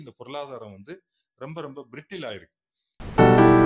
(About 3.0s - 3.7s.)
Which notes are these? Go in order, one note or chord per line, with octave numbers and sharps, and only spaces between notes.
B1 B2 G3 F#4 A4
E4 G4